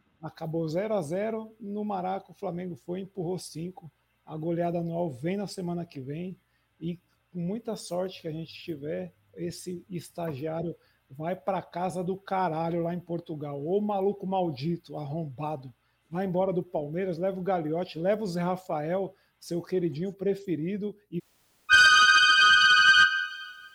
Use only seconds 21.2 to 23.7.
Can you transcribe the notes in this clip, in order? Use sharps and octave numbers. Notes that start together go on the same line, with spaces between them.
D#6 F#6 G6